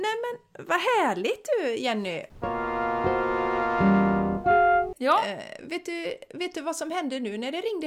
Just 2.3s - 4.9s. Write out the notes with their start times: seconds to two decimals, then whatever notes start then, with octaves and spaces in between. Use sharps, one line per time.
2.43 B2 A#3 F4 C#5
3.04 F#4 C5
3.79 E2 G3 C#4
4.46 F#4 G#4 F5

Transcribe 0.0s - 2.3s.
nej men vad härligt du Jenny!